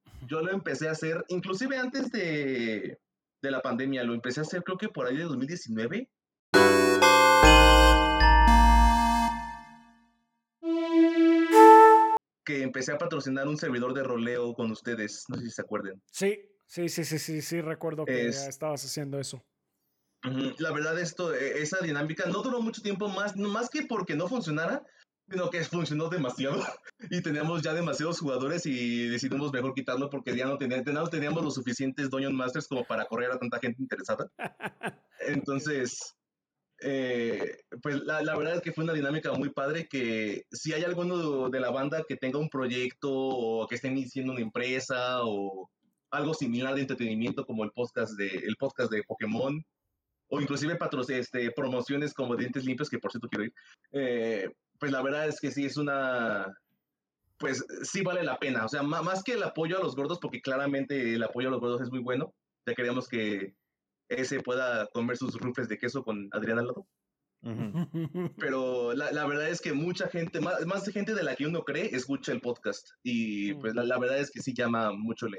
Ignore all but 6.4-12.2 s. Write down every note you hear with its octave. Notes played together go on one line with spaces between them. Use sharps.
G2 E4 F#4 B4 F#5 F#6
C5 A5 C6 D6 F#6 C7
A1 D#3 G6 D#7 F#7
A1 A#5 A6
A#3
E4
A4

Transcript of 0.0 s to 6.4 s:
Yo lo empecé a hacer, inclusive antes de, de la pandemia, lo empecé a hacer creo que por ahí de 2019